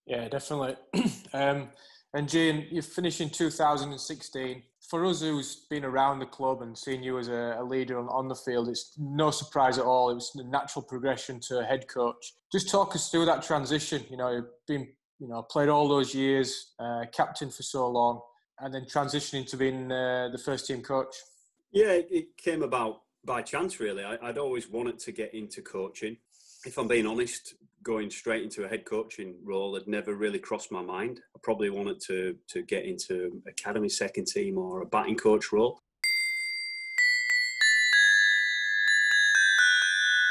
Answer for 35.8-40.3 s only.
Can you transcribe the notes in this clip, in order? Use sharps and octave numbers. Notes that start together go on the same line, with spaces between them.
C7
B6
B6
A6
G#6
A6
G#6
G6
F#6
G6